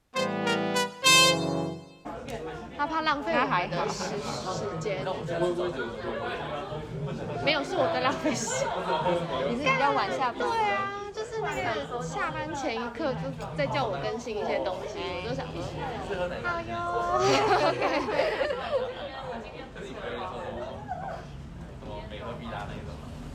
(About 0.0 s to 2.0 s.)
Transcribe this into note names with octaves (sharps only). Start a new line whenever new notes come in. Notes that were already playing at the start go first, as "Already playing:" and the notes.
A2 E3 G3 B3 C5
A#4
B4
F#2 C#3 E3 C5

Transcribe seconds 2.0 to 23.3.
他怕浪费他的时时间。没有，是我在浪费时间。你是比较晚下班？对啊。就是那个下班前一刻就在叫我更新一些东西，我就想说，好哟。美和必达那种。